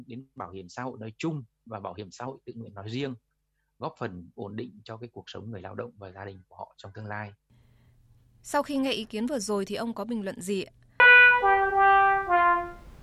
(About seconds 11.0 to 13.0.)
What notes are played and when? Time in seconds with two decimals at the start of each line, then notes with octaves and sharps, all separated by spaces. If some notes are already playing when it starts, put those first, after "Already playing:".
Already playing: B4
11.42 G4
11.71 G4
12.28 F4